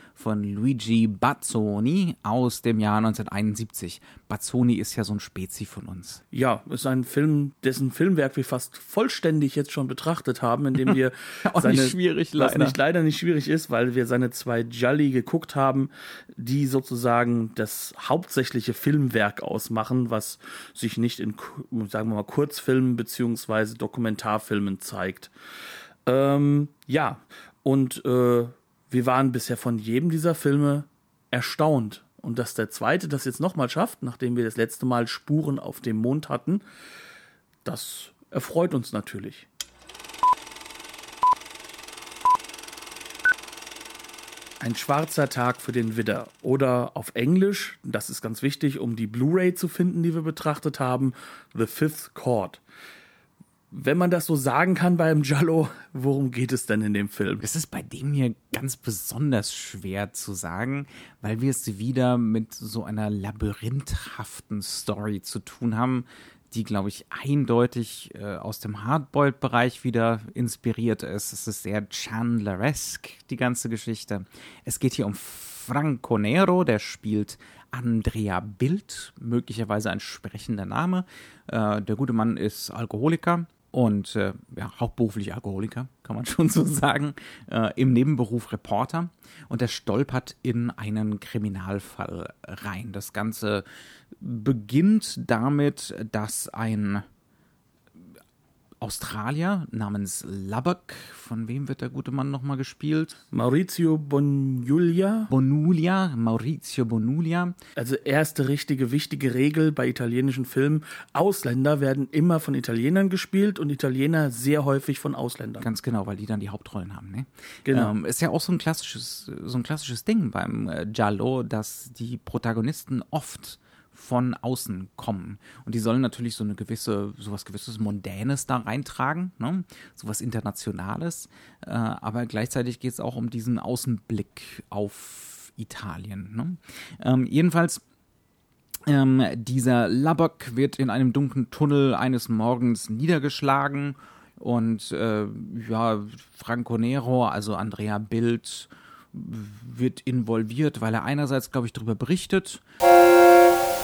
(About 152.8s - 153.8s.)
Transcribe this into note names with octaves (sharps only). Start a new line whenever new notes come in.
F4 C5 C#5 F5 G5 A#5